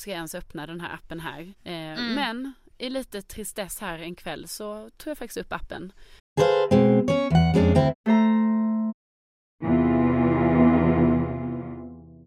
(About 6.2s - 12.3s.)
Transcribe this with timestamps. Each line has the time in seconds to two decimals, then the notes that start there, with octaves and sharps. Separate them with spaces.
6.37 G#4 A4 B4 C5 D5 F5
6.71 B2 G#3 C4
7.08 C#4 C#5
7.30 E2 F#5
7.54 F2 G#3 C#4 D4
7.75 D2 C4 E4
8.06 A3 A4 C5 A#5
9.63 E2 C3 E3 F4